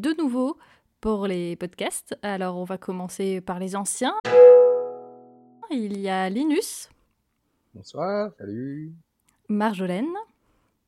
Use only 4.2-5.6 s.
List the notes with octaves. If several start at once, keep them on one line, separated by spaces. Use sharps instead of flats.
B2 B3 E4 G#4 E5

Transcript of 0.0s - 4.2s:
deux nouveaux pour les podcasts. Alors on va commencer par les anciens.